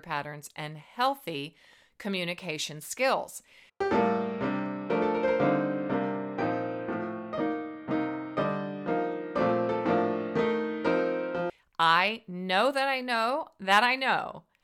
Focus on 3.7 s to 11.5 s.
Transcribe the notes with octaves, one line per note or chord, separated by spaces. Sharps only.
G4
A2 G3 A#3 A4
C3 G3 D4
F3 A3 D4 A#4
A4
A#4
C5
A#4
D3 G3 C4 D#4 F5
C3 G3 A#3 D4
A#2 F3 C4 D#4 G5
A2 F3 A3
D#5
D#3 A#3 D#4 D5
C3 D#3 A#3 D#4
D3 G3 D4 D#5
F3 A#3 D#4
A#2 F3 A3 C4 D5
A4
A2 F3 A#3 D4
D#3 A3 D#4
F3 C4 D#4 A#4
F3